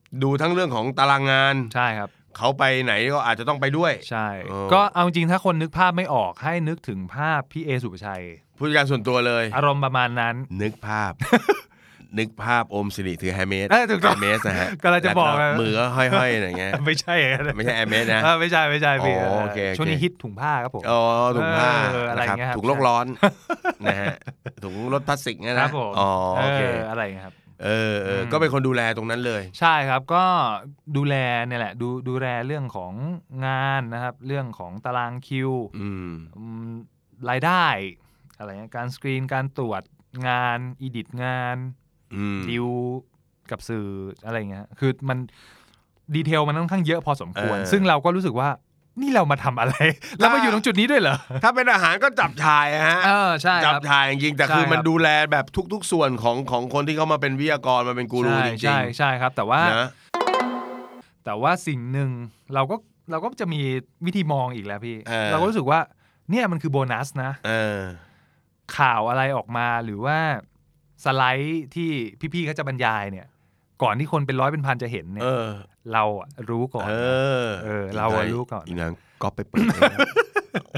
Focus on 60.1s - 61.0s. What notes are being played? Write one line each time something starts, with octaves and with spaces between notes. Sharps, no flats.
F4
B4
F#4
C5
B3